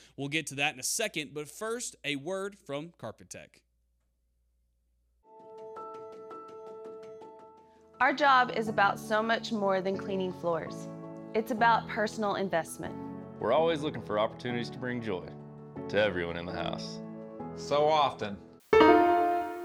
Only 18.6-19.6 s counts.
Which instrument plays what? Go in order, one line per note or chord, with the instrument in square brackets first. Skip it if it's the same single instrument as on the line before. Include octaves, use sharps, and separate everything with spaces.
[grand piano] A4
D#4
F4